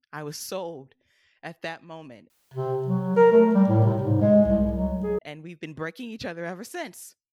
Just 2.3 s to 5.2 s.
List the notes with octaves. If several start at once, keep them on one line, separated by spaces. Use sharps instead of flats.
C3
F#3
A#4
A3
G3
A2
C3
G#2
G#3
C2
F#3
G#4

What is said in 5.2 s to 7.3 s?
And we've been breaking each other ever since.